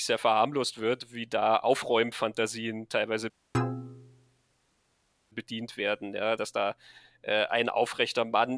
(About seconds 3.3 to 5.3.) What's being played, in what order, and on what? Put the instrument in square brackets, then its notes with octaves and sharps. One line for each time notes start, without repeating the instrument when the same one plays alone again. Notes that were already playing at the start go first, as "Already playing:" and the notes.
[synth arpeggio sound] B2 C4 F4 G#4 E6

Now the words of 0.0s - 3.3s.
sehr verharmlost wird, wie da Aufräumfantasien teilweise